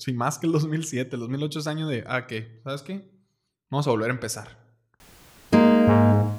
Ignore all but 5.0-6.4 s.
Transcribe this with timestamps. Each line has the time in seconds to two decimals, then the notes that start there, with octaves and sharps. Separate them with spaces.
5.52 G#3 A#3 D#4
5.87 G#2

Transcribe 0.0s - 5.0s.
Sí, más que el 2007. El 2008 es año de, ah, ¿qué? ¿Sabes qué? Vamos a volver a empezar.